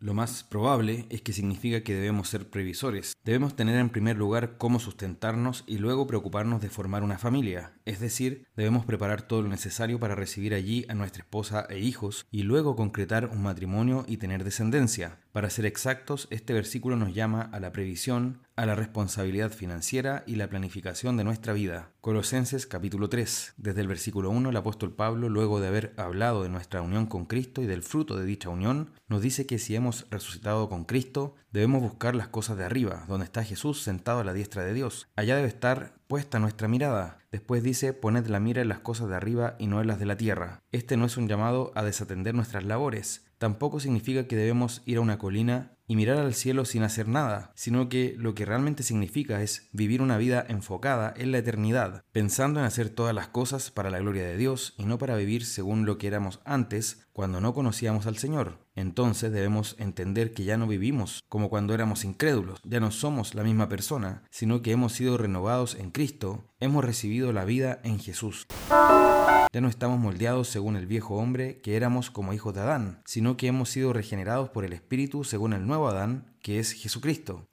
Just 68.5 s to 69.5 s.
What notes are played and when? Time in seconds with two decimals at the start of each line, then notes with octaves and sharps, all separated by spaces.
68.70 D4 E4
68.89 D4 F#4 D#5 E6
69.27 F5 F#5 A5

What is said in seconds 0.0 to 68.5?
Lo más probable es que significa que debemos ser previsores. Debemos tener en primer lugar cómo sustentarnos y luego preocuparnos de formar una familia. Es decir, debemos preparar todo lo necesario para recibir allí a nuestra esposa e hijos y luego concretar un matrimonio y tener descendencia. Para ser exactos, este versículo nos llama a la previsión, a la responsabilidad financiera y la planificación de nuestra vida. Colosenses capítulo 3. Desde el versículo 1, el apóstol Pablo, luego de haber hablado de nuestra unión con Cristo y del fruto de dicha unión, nos dice que si hemos resucitado con Cristo, debemos buscar las cosas de arriba, donde está Jesús sentado a la diestra de Dios. Allá debe estar puesta nuestra mirada. Después dice, poned la mira en las cosas de arriba y no en las de la tierra. Este no es un llamado a desatender nuestras labores. Tampoco significa que debemos ir a una colina y mirar al cielo sin hacer nada, sino que lo que realmente significa es vivir una vida enfocada en la eternidad, pensando en hacer todas las cosas para la gloria de Dios y no para vivir según lo que éramos antes cuando no conocíamos al Señor. Entonces debemos entender que ya no vivimos como cuando éramos incrédulos, ya no somos la misma persona, sino que hemos sido renovados en Cristo, hemos recibido la vida en Jesús.